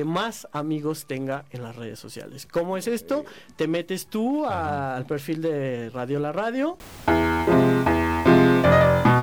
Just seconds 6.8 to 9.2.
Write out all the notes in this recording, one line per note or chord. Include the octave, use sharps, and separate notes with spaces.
E2
C3 F3 G#3
E2
C3 F3 G#3
F1 D5
D#5
D5
B2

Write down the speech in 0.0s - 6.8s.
más amigos tenga en las redes sociales. ¿Cómo es esto? Te metes tú a- al perfil de Radio La Radio,